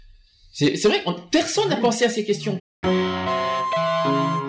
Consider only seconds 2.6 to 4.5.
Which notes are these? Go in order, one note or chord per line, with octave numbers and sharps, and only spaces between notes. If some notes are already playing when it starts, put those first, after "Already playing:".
F#2 F#3 C6
C5 E5 C6
E3 E5
C#3